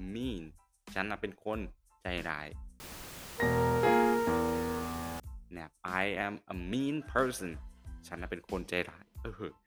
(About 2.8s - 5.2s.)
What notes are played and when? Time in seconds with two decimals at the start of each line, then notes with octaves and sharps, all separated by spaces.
3.40 E1 A#4 A#6
3.83 A#3 F4 G#4
4.27 E2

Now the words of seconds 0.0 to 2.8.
mean ฉันนะเป็นคนใจร้าย